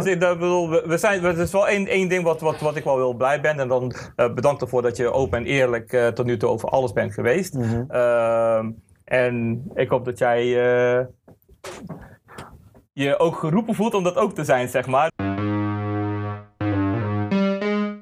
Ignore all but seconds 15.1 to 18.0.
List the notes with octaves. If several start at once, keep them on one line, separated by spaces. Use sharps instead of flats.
G2
G#2
G#2
G2
A#2
G#2
G3
G#3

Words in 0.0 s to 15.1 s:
Dus ik dat bedoel, we, zijn, het is wel één, één ding wat, wat, wat ik wel heel blij ben. En dan eh, bedankt ervoor dat je open en eerlijk eh, tot nu toe over alles bent geweest. Mhm. Ehm, en ik hoop dat jij eh, je ook geroepen voelt om dat ook te zijn, zeg maar.